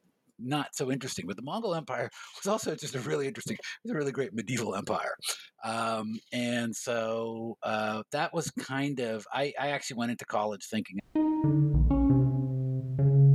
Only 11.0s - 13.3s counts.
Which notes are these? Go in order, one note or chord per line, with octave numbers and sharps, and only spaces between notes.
D#4
D3
A#1
C#4
C3
C#3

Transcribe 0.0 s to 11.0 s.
not so interesting. But the Mongol Empire was also just a really interesting, it was a really great medieval empire. Um, and so uh, that was kind of, I, I actually went into college thinking